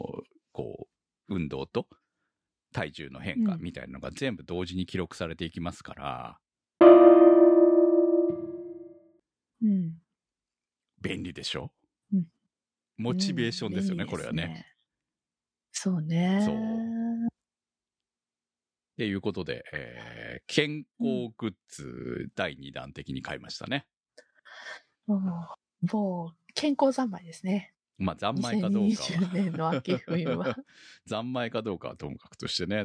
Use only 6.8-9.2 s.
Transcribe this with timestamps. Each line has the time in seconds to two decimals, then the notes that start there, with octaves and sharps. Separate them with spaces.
6.81 E4 F4 D5 D#5